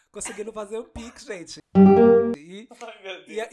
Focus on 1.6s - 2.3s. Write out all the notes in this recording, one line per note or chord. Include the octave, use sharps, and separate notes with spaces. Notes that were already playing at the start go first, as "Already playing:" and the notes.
G3
G4
A#3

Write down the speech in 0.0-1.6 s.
conseguindo fazer um Pix, gente.